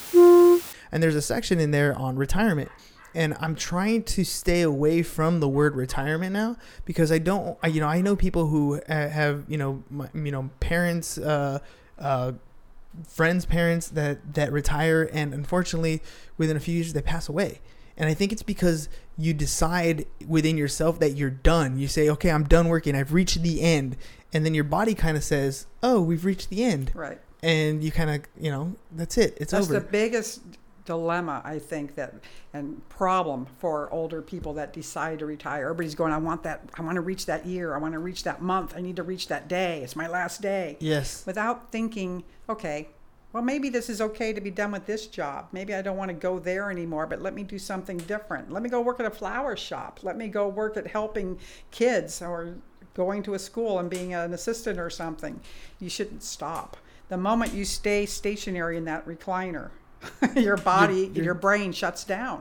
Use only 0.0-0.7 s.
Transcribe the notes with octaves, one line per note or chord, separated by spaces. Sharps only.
F4